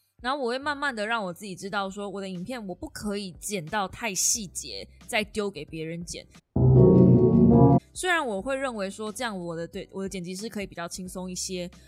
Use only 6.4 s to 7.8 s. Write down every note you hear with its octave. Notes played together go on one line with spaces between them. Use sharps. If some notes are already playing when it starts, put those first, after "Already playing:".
C2
C3 D#3 F#3 A3
B1
A#2 F#3 A3
D#2
C#3 F3 A#3